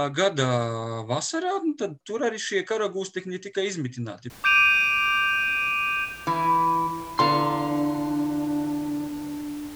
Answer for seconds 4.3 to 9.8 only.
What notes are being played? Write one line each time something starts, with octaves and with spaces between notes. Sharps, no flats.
D6 G6 D7 D#7 F7
E3
E2 D3 D4 F5 A#5 C6